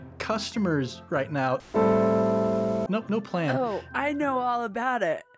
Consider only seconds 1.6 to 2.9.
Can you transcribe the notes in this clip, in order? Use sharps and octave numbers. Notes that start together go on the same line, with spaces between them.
A2 G3 C4 A4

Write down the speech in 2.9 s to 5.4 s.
No, no plan. Oh, I know all about it.